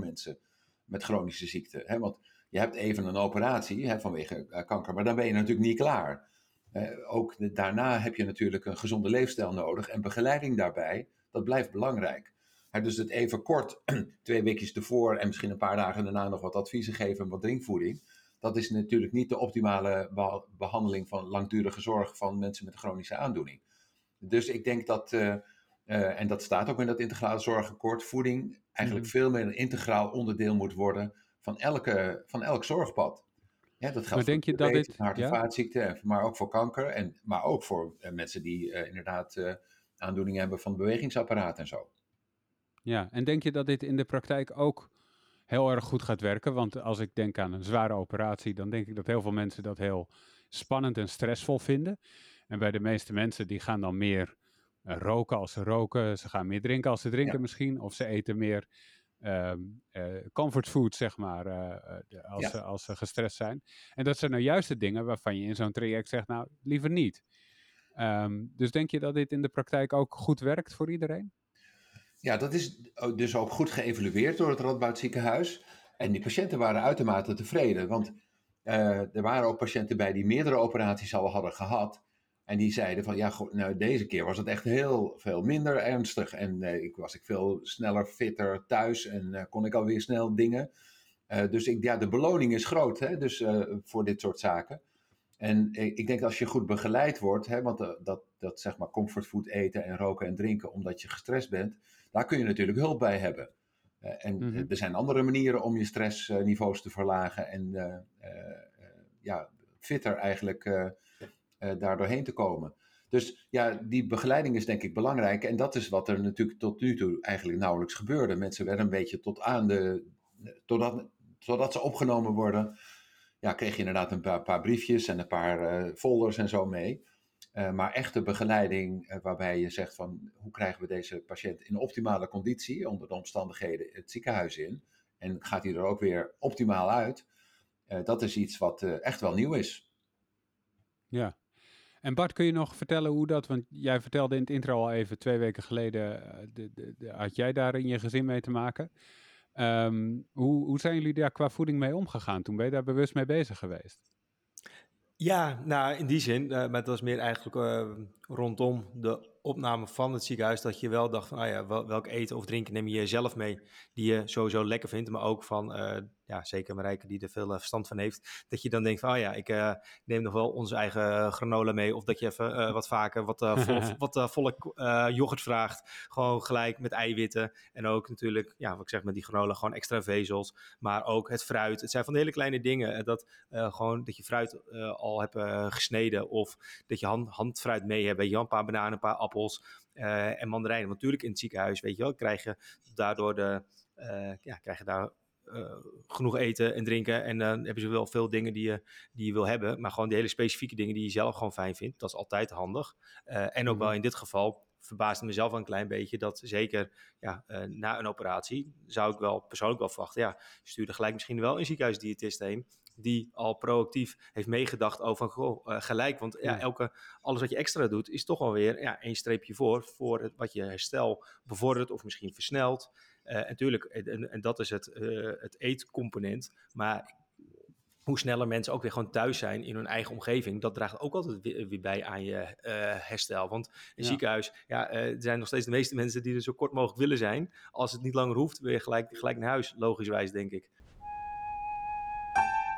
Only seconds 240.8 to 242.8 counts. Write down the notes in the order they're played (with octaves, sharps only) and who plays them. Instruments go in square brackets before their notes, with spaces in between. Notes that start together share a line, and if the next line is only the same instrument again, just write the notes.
[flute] G#5
[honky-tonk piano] G5 A5